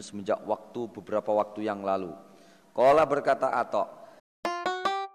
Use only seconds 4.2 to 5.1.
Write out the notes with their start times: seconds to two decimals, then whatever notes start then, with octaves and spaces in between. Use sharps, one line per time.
4.45 F4
4.66 F#4
4.85 G4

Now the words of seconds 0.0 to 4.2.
semenjak waktu beberapa waktu yang lalu. Kala berkata Atok,